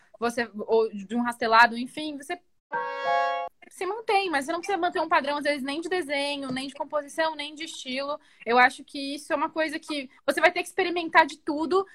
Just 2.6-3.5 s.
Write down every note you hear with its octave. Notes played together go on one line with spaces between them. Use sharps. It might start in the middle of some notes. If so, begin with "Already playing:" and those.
C#4 B4 C#5 A#5 G6
C5 F5 G#5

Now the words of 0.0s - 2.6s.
você. Ou de um rastelado, enfim, você